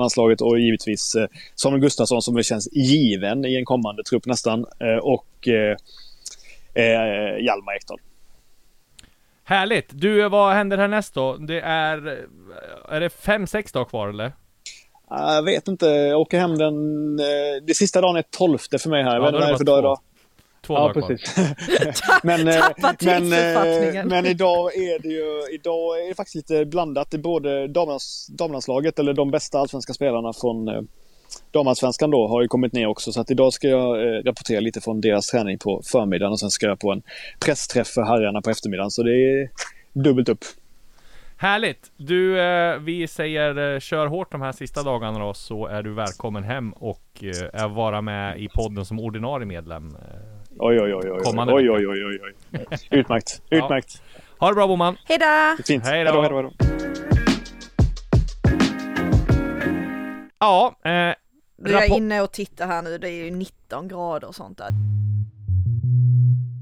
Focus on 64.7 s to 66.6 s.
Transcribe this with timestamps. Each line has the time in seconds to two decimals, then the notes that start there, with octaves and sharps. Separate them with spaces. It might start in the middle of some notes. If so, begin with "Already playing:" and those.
Already playing: G#2
65.48 F#2
65.66 A#2
65.83 B2